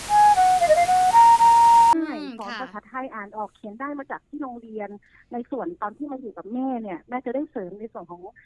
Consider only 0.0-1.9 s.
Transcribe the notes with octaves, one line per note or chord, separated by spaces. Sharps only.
G#5
F#5
F5
D#5
F5
F#5
A#5
A#5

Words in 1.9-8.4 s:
ยอืมๆสอนค่ะภาษาไทยอ่านออกเขียนได้มาจากที่โรงเรียนในส่วนตอนที่มาอยู่กับแม่เนี่ยแม่จะได้เสริมในส่วนของ